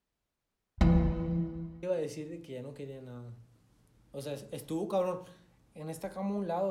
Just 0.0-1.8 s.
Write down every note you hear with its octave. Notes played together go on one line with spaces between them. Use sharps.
E3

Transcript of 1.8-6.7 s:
iba a decir de que ya no quería nada. O sea, es- estuvo cabrón. En esta cama a un lado,